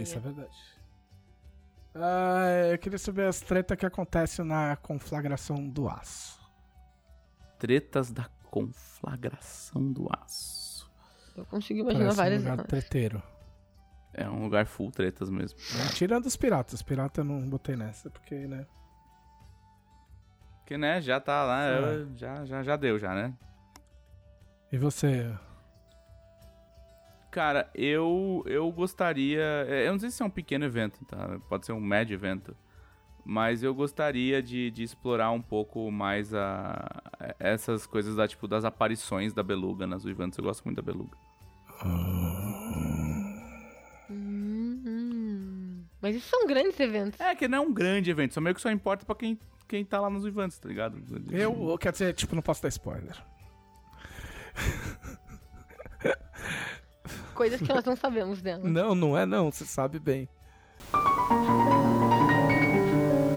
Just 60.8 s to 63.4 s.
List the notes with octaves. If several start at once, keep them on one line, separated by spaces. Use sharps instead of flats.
D6
C#6
B5
A#3 A#5
A#2 B5
A#5
C#4 B5
A#2
A#3 B5
A#5
D3 B5
A#6
C#4
C#7
D3
C#7
G3
D3
C#4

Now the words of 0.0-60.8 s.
isso é verdade. Ah, eu queria saber as tretas que acontecem na conflagração do aço. Tretas da conflagração do aço. Eu consigo imaginar Parece um várias. lugar treteiro. É um lugar full tretas mesmo. Tirando os piratas. Pirata eu não botei nessa, porque, né? Porque, né, já tá lá, É. eu- já, já, já deu, já, né? E você? Cara, eu, eu gostaria. é, Eu não sei se é um pequeno evento, tá? Pode ser um médio evento. Mas eu gostaria de, de explorar um pouco mais a, essas coisas da, tipo, das aparições da beluga nas eventos. Eu gosto muito da beluga. Hum, mas isso são grandes eventos. É, que não é um grande evento, só meio que só importa pra quem, quem tá lá nos eventos, tá ligado? Eu, eu- quer dizer, tipo, não posso dar spoiler. Coisas que nós não sabemos dela. Não, não é não, você sabe bem.